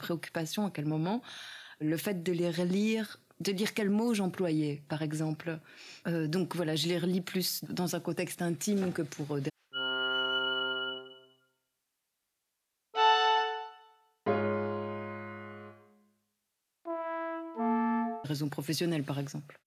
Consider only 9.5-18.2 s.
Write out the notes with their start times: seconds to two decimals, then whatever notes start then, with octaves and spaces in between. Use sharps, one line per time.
9.74 C3 F6 F#7
12.96 A4 F#5 A5
14.26 G#2 G#3 F4 C#5
16.87 E4
17.57 A#3 A4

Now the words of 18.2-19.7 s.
raisons professionnelles, par exemple.